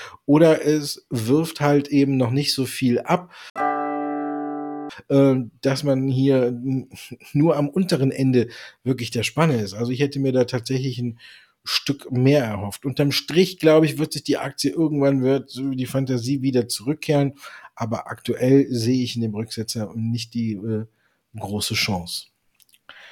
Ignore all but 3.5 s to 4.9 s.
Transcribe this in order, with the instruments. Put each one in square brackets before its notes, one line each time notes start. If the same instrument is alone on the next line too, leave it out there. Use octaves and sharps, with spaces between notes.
[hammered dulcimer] D3 G4 E5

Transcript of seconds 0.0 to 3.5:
oder es wirft halt eben noch nicht so viel ab,